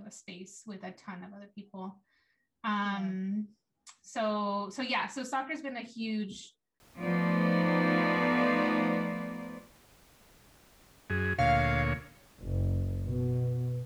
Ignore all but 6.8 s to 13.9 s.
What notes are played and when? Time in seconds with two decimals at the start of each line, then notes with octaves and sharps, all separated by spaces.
6.99 F3 A3 B3 D#4 C5 D5
11.10 F#2 G#4
11.38 D2 A#2 C#5 F5
12.40 F#1
13.07 B2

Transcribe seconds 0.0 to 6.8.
a space with a ton of other people. Um, so so yeah, so soccer's been a huge